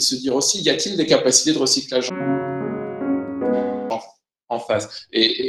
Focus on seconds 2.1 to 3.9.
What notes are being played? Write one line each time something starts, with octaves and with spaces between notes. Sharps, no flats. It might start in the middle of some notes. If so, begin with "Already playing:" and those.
Already playing: F#3 C#4
C#3
G#3
C#4
G#3 B3